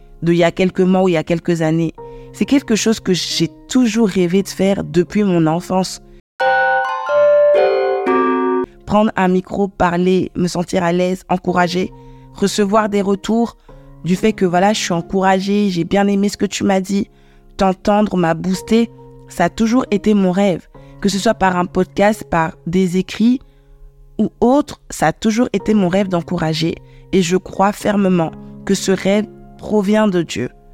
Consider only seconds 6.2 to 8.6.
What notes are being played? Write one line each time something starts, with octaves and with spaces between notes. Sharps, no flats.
C5 G5 A#5 F#6
A5 C6
D5 F6
G4 A4 C5 F#5
C4 F#4 A#5 D6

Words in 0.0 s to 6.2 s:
d'il y a quelques mois ou il y a quelques années. C'est quelque chose que j'ai toujours rêvé de faire depuis mon enfance.